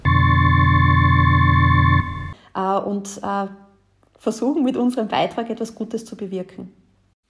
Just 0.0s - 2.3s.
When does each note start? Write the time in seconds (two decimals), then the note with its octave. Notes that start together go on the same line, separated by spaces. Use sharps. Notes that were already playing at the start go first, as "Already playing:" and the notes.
0.05 F2 B2 D3 C6 C#6 A6